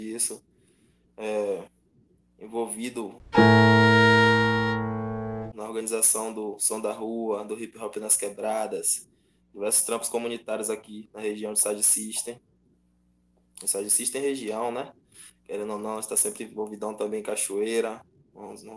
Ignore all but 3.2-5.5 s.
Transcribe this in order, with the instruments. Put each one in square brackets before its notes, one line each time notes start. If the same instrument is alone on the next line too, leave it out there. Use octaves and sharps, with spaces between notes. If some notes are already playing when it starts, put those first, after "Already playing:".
[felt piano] A2 G#5 [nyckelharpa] A#4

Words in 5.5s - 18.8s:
na organização do som da rua, do hip hop nas quebradas, diversos trampos comunitários aqui na região de Side System. Side System região, né? querendo ou não, está sempre envolvidão também em cachoeira, no